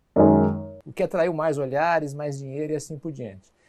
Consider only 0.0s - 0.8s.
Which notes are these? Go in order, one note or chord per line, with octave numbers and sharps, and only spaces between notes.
F#2 D#3 G#3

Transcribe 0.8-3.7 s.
O que atraiu mais olhares, mais dinheiro e assim por diante.